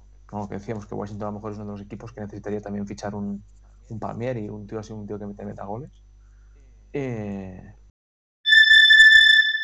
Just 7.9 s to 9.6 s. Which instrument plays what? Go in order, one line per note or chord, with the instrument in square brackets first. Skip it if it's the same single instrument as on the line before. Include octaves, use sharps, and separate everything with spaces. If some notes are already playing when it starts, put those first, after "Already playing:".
[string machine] A6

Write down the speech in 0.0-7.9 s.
Como que decíamos que Washington a lo mejor es uno de los equipos que necesitaría también fichar un, un Palmieri, un tío así, un tío que mete, meta goles. Eh,